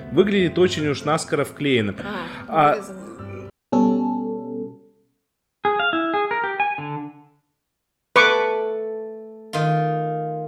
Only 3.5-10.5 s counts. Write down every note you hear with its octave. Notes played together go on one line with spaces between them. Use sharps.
B2 G3 C#4 A4
G#4
F5
E4
G#4
A#4
G4
G#5
D3
A3 B4 C#6 D6
D#3 F4